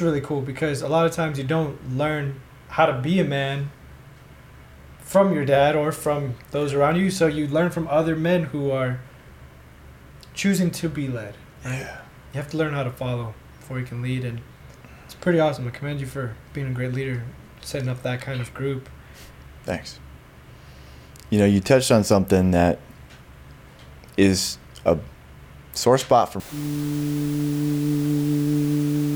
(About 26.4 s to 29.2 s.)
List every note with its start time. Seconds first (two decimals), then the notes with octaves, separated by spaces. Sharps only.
26.52 D3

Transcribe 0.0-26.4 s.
really cool because a lot of times you don't learn how to be a man from your dad or from those around you, so you learn from other men who are choosing to be led. Right? Yeah you have to learn how to follow before you can lead, and pretty awesome. I commend you for being a great leader, setting up that kind of group. Thanks. You know, you touched on something that is a sore spot for